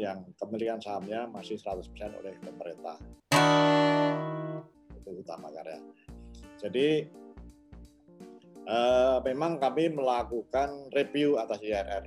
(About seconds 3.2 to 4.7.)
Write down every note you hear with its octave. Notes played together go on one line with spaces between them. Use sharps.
D#3 D4 E4 F#4